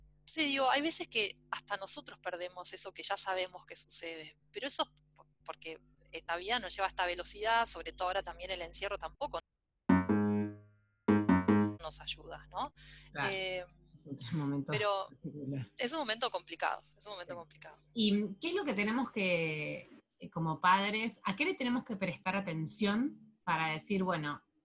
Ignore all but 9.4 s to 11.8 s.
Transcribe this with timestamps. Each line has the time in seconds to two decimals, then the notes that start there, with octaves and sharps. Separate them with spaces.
9.89 F#2
10.09 G#2
11.08 G#2
11.29 F#2
11.48 G#2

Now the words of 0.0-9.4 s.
sí, digo, hay veces que hasta nosotros perdemos eso que ya sabemos que sucede, pero eso porque esta vida nos lleva a esta velocidad, sobre todo ahora también el encierro tampoco